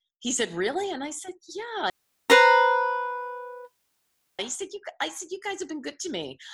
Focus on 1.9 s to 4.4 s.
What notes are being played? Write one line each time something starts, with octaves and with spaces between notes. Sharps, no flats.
B4 C5 A#5